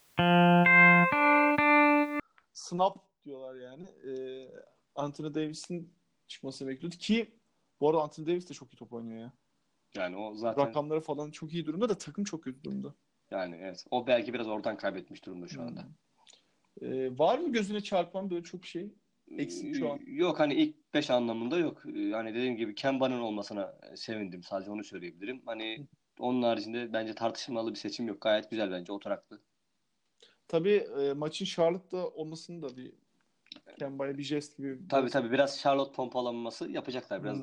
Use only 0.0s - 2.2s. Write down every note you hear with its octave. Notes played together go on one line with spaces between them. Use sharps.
F3
C5
D4
D4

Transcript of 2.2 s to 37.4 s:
snap diyorlar yani. E, Anthony Davis'in çıkmasını bekliyordu ki bu arada Anthony Davis de çok iyi top oynuyor ya. Yani o zaten Rakamları falan çok iyi durumda da takım çok kötü durumda. yani evet. O belki biraz oradan kaybetmiş durumda şu anda. E, var mı gözüne çarpan böyle çok şey? Eksik şu an. Yok hani ilk 5 anlamında yok. Hani dediğim gibi Kemba'nın olmasına sevindim. Sadece onu söyleyebilirim. Hani onun haricinde bence tartışmalı bir seçim yok. Gayet güzel bence oturaklı. Tabii e, maçın Charlotte'da olmasının da bir Kemba'ya bir jest gibi. Tabii tabii biraz Charlotte pompalanması yapacaklar biraz Hı.